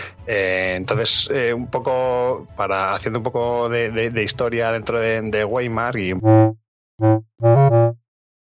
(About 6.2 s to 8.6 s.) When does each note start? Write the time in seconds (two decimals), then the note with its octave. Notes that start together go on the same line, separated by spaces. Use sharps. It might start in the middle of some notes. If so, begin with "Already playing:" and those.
6.21 A2
7.02 A2
7.42 A#2
7.56 C#3
7.70 A#2